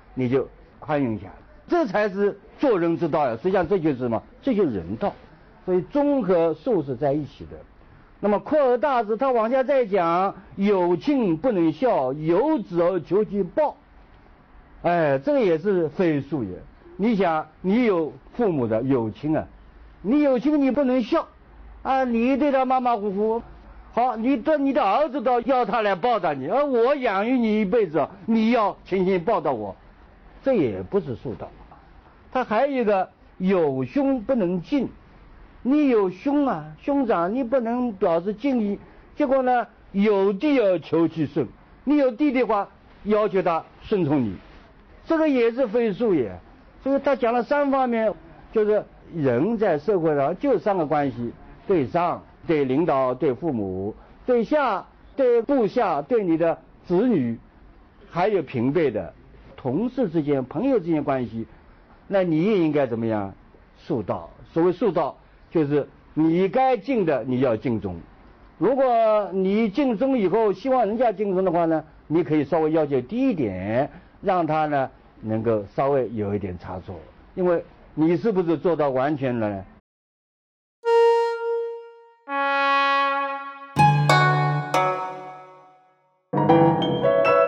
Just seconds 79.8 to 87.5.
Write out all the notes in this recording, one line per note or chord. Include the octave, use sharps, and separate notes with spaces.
A#4
C#4
D3 G#5
F#4
F#3
G1 G#2 A#5
G1 E3 G5 A#5
F1 C#2 G7
B4 C#5 E5
B4 C#5 E5 E6 E7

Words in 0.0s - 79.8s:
你就宽容一下，这才是做人之道呀。实际上这就是什么？这就是人道。所以忠和术是在一起的。那么扩而大之，他往下再讲：有亲不能孝，有子而求其报。哎，这个也是非术也。你想，你有父母的有亲啊。你有亲你不能笑，啊，你对他马马虎虎，好，你的你的儿子都要他来报答你，而我养育你一辈子，你要亲亲报答我，这也不是术道。他还有一个有兄不能敬，你有兄啊，兄长你不能表示敬意，结果呢有弟要求其顺，你有弟弟的话要求他顺从你，这个也是非术也。所以他讲了三方面，就是。人在社会上就三个关系：对上、对领导、对父母；对下、对部下、对你的子女，还有平辈的同事之间、朋友之间关系。那你也应该怎么样？恕道。所谓恕道，就是你该敬的你要敬忠。如果你敬忠以后，希望人家敬忠的话呢，你可以稍微要求低一点，让他呢能够稍微有一点差错，因为。你是不是做到完全了？